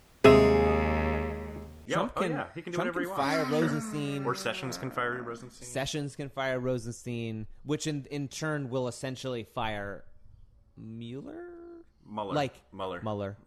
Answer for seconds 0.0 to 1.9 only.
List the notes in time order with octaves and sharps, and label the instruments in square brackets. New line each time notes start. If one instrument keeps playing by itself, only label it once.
[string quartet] D#2 [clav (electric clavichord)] C3 E5 [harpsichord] G#3 [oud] G#4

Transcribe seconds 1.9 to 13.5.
Yeah, Trump oh, yeah, he can do Trump whatever he can wants. fire Rosenstein. Or Sessions can fire Rosenstein. Sessions can fire Rosenstein, which in in turn will essentially fire Mueller. Mueller, Like Mueller, Mueller.